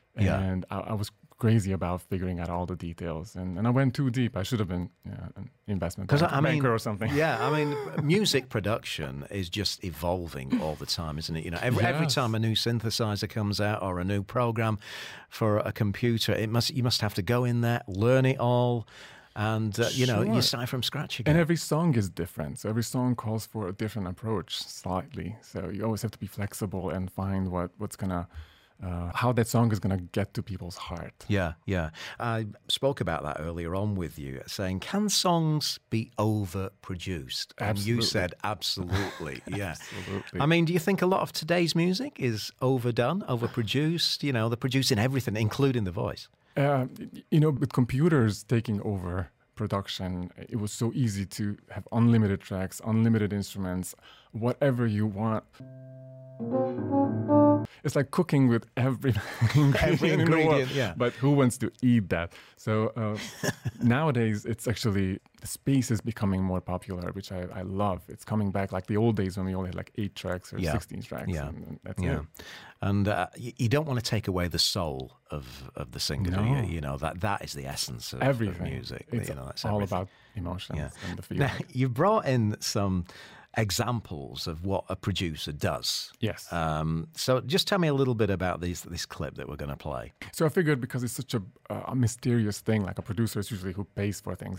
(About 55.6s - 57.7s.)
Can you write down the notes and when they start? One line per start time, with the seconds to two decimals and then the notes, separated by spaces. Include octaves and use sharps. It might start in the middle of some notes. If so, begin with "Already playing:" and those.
Already playing: C3
56.40 A#2
56.51 B2 C4
56.78 G#2
56.90 C#4
57.04 A2
57.28 A2 D4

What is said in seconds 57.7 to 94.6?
It's like cooking with every ingredient, every ingredient in the world. Yeah. But who wants to eat that? So uh, nowadays, it's actually the space is becoming more popular, which I, I, love. It's coming back like the old days when we only had like eight tracks or yeah. 16 tracks. Yeah. And, that's yeah. it. And uh, you, you, don't want to take away the soul of, of the singer, no. do you? You know, that, that is the essence of, everything. Of music. It's you know, that's all everything. about emotions Yeah. and the feeling. Now, you brought in some examples of what a producer does. Yes. Um, so just tell me a little bit about these, this clip that we're going to play. So I figured because it's such a, uh, a mysterious thing, like a producer is usually who pays for things.